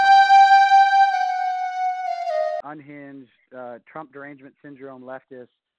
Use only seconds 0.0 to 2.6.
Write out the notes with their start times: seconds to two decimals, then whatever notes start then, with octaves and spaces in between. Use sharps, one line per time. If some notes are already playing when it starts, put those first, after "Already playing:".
Already playing: G5
1.12 F#5
2.03 F#5
2.07 F5
2.25 F5
2.30 D#5